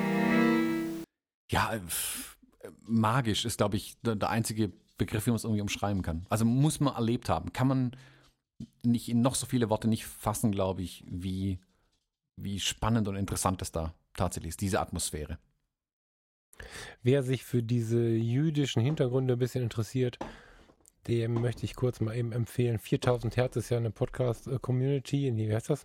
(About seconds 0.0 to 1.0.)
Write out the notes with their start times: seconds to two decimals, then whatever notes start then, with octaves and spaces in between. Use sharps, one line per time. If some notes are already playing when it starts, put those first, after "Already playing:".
Already playing: E3 G3 A#3
0.28 E4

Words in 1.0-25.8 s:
ja, pff, magisch ist, glaube ich, der, der einzige Begriff, wie man es irgendwie umschreiben kann. Also muss man erlebt haben. Kann man nicht in noch so viele Worte nicht fassen, glaube ich, wie, wie spannend und interessant das da tatsächlich ist, diese Atmosphäre. Wer sich für diese jüdischen Hintergründe ein bisschen interessiert, dem möchte ich kurz mal eben empfehlen. 4000 Hertz ist ja eine Podcast-Community, wie heißt das?